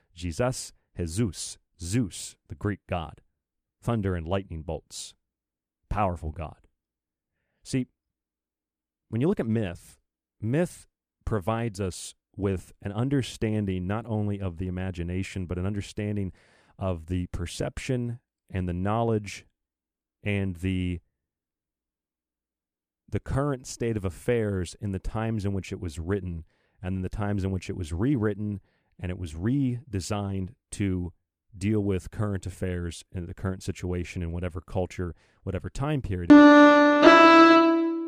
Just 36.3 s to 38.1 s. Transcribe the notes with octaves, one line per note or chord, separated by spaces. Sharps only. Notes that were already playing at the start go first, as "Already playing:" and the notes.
Already playing: D4
E4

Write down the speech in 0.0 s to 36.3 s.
Jesus Jesus, Zeus, the Greek god. Thunder and lightning bolts. Powerful god. See, when you look at myth, myth provides us with an understanding not only of the imagination, but an understanding of the perception and the knowledge and the the current state of affairs in the times in which it was written and then the times in which it was rewritten and it was redesigned to deal with current affairs and the current situation in whatever culture, whatever time period.